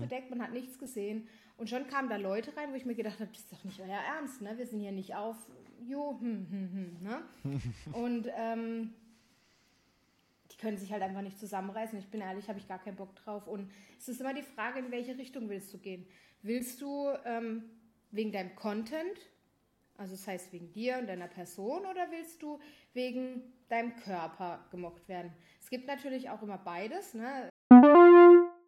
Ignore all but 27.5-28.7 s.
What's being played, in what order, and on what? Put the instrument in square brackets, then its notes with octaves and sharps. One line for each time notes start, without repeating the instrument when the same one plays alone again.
[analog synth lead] B3
D4
F4